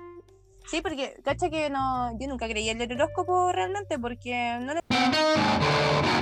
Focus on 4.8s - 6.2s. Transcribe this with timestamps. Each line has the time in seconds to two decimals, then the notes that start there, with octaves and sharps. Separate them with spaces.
4.91 B3 C4
5.13 D#4
5.36 D#2 G#2
5.60 D#2 D3
6.03 D#2 F#3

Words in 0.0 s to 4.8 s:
Sí, porque, cacha que no, yo nunca creí en el horóscopo realmente porque no lo